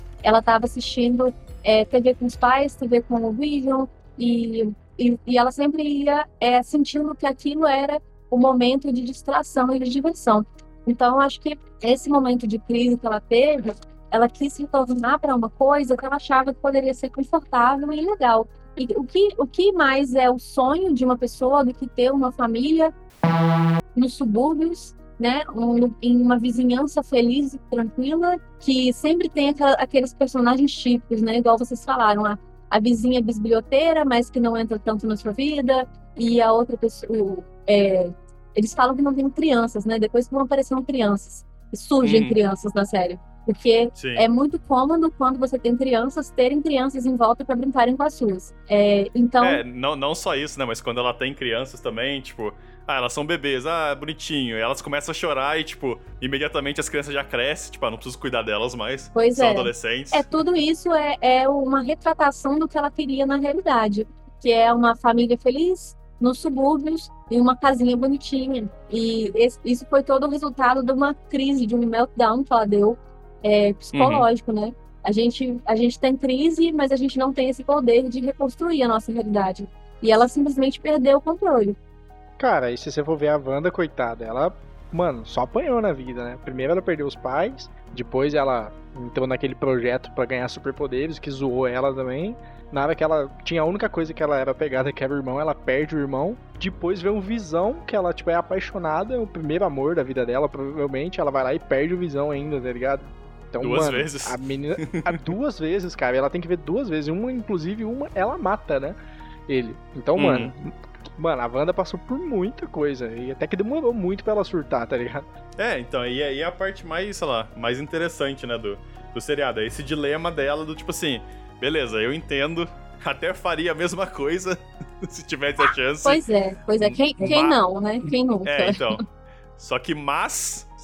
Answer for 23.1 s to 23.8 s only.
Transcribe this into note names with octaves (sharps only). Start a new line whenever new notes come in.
E3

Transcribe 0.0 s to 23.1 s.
ela estava assistindo é, TV com os pais, TV com o Vision, e e, e ela sempre ia é, sentindo que aquilo era o momento de distração e de diversão. Então, acho que esse momento de crise que ela teve, ela quis retornar para uma coisa que ela achava que poderia ser confortável e legal. E o que, o que mais é o sonho de uma pessoa do que ter uma família